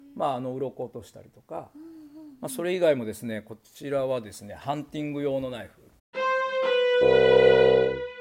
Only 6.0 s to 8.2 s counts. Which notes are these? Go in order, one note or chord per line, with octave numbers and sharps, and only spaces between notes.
C5
B4
C2